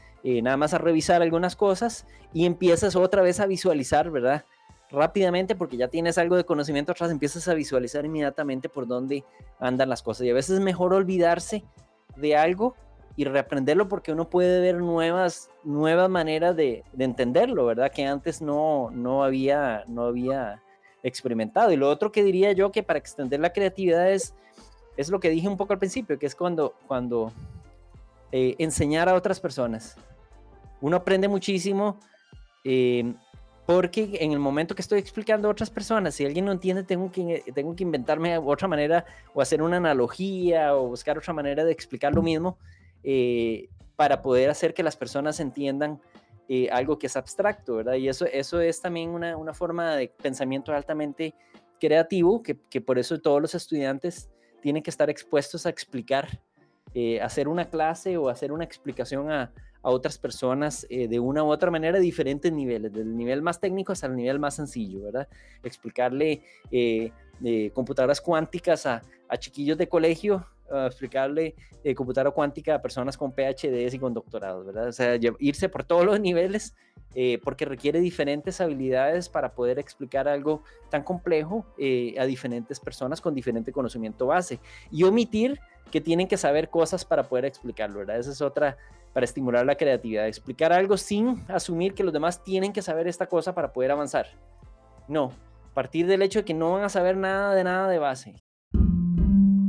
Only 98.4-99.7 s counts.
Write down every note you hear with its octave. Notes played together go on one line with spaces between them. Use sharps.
F3
G3